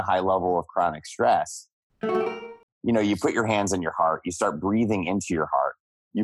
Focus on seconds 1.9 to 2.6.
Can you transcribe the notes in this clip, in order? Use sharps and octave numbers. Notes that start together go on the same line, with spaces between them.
A3
F#4
A3
G4
A#4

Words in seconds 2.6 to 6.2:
you know, you put your hands on your heart, you start breathing into your heart. You